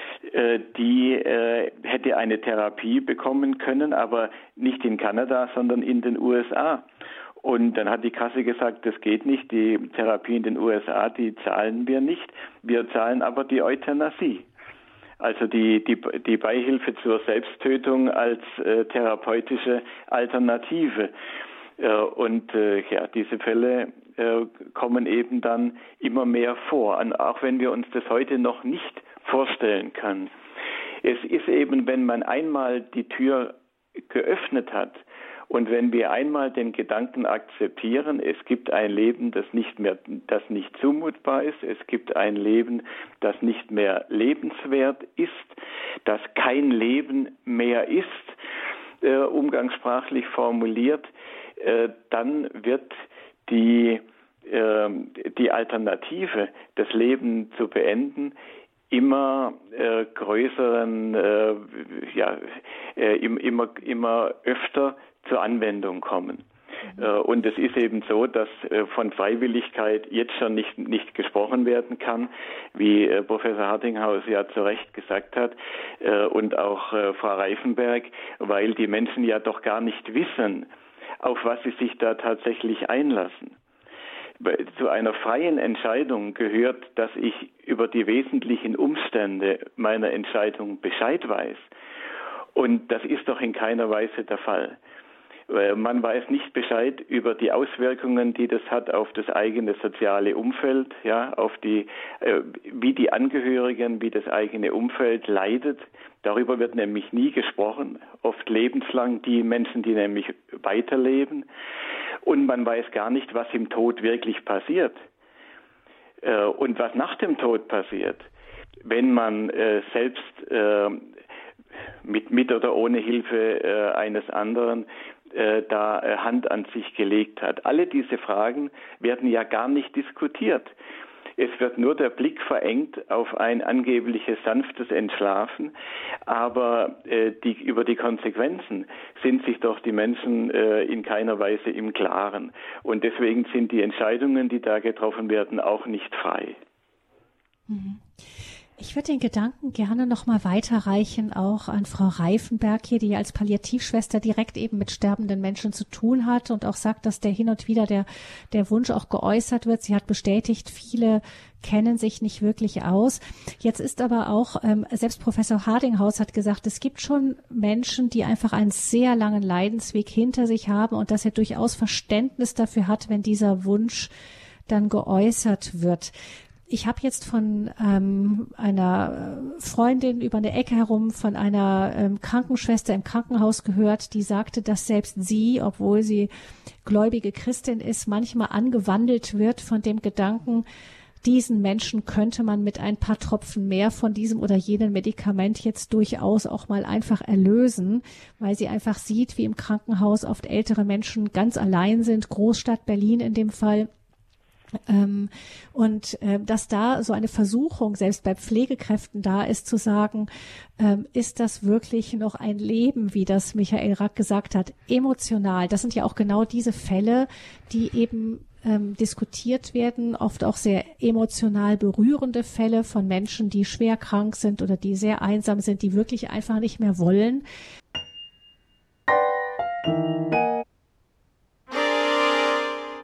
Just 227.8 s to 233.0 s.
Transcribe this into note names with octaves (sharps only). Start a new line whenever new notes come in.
F7
B4 D5 F#5 G5 C6 A#6
F5
D#3 E3 E5 F7
A#3 D#5 F#5 G#5 D#7
C4 D4 G#4 A#4 D5 C6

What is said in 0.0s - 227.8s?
äh, die äh, hätte eine Therapie bekommen können, aber nicht in Kanada, sondern in den USA. Und dann hat die Kasse gesagt, das geht nicht, die Therapie in den USA, die zahlen wir nicht. Wir zahlen aber die Euthanasie. Also die, die, die Beihilfe zur Selbsttötung als äh, therapeutische Alternative. Äh, und äh, ja, diese Fälle äh, kommen eben dann immer mehr vor, auch wenn wir uns das heute noch nicht vorstellen können. Es ist eben, wenn man einmal die Tür geöffnet hat, und wenn wir einmal den Gedanken akzeptieren, es gibt ein Leben, das nicht mehr, das nicht zumutbar ist, es gibt ein Leben, das nicht mehr lebenswert ist, das kein Leben mehr ist, äh, umgangssprachlich formuliert, dann wird die, äh, die Alternative, das Leben zu beenden, immer äh, größeren, äh, ja, äh, immer, immer öfter zur Anwendung kommen. Mhm. Äh, und es ist eben so, dass äh, von Freiwilligkeit jetzt schon nicht, nicht gesprochen werden kann, wie äh, Professor Hartinghaus ja zu Recht gesagt hat und auch Frau Reifenberg, weil die Menschen ja doch gar nicht wissen, auf was sie sich da tatsächlich einlassen. Zu einer freien Entscheidung gehört, dass ich über die wesentlichen Umstände meiner Entscheidung Bescheid weiß. Und das ist doch in keiner Weise der Fall. Man weiß nicht Bescheid über die Auswirkungen, die das hat auf das eigene soziale Umfeld, ja, auf die, äh, wie die Angehörigen, wie das eigene Umfeld leidet. Darüber wird nämlich nie gesprochen, oft lebenslang die Menschen, die nämlich weiterleben. Und man weiß gar nicht, was im Tod wirklich passiert äh, und was nach dem Tod passiert, wenn man äh, selbst mit, mit oder ohne Hilfe eines anderen äh, da äh, Hand an sich gelegt hat. Alle diese Fragen werden ja gar nicht diskutiert. Es wird nur der Blick verengt auf ein angebliches sanftes Entschlafen, aber äh, die, über die Konsequenzen sind sich doch die Menschen äh, in keiner Weise im Klaren. Und deswegen sind die Entscheidungen, die da getroffen werden, auch nicht frei. Mhm. Ich würde den Gedanken gerne noch mal weiterreichen, auch an Frau Reifenberg hier, die als Palliativschwester direkt eben mit sterbenden Menschen zu tun hat und auch sagt, dass der hin und wieder der, der Wunsch auch geäußert wird. Sie hat bestätigt, viele kennen sich nicht wirklich aus. Jetzt ist aber auch, ähm, selbst Professor Hardinghaus hat gesagt, es gibt schon Menschen, die einfach einen sehr langen Leidensweg hinter sich haben und dass er durchaus Verständnis dafür hat, wenn dieser Wunsch dann geäußert wird. Ich habe jetzt von ähm, einer Freundin über eine Ecke herum von einer ähm, Krankenschwester im Krankenhaus gehört, die sagte, dass selbst sie, obwohl sie gläubige Christin ist, manchmal angewandelt wird von dem Gedanken, diesen Menschen könnte man mit ein paar Tropfen mehr von diesem oder jenem Medikament jetzt durchaus auch mal einfach erlösen, weil sie einfach sieht, wie im Krankenhaus oft ältere Menschen ganz allein sind, Großstadt Berlin in dem Fall ähm, und äh, dass da so eine Versuchung selbst bei Pflegekräften da ist, zu sagen, ähm, ist das wirklich noch ein Leben, wie das Michael Rack gesagt hat, emotional. Das sind ja auch genau diese Fälle, die eben ähm, diskutiert werden, oft auch sehr emotional berührende Fälle von Menschen, die schwer krank sind oder die sehr einsam sind, die wirklich einfach nicht mehr wollen.